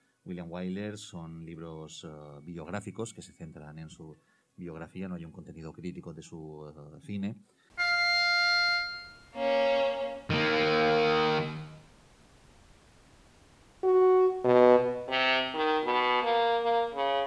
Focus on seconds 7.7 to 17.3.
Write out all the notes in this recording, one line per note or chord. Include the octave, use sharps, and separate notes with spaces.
F5
A#3 C#4
D#3 A#3
F#4
B2
C3
D#3
B2
A#3
A#3
C#3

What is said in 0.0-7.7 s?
William Wyler son libros ah, biográficos que se centran en su biografía, no hay un contenido crítico de su cine.